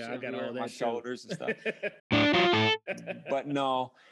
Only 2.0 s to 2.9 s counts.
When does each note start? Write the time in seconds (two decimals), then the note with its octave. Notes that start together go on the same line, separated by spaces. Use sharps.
2.12 A2 D4
2.33 F#3 F4
2.53 A2 A4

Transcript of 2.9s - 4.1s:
but no,